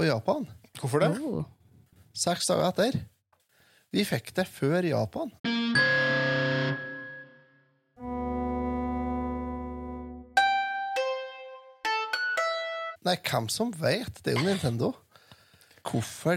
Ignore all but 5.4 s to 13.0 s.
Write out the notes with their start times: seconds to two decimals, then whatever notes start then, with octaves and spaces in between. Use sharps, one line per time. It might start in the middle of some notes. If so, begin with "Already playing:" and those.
5.45 A#3
5.75 C#3 C5 G#6
8.01 D2 B3
10.37 G5
10.96 C5
11.85 A4
12.13 F#6
12.37 E5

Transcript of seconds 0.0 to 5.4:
Japan. Hvorfor det? Oh. Seks dager etter. Vi fikk det før Japan.